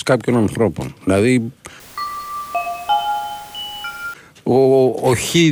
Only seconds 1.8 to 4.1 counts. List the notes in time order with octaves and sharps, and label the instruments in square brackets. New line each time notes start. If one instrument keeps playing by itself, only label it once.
[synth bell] D6
F5
G#5
F#7
F6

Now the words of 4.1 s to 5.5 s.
ο, ο χ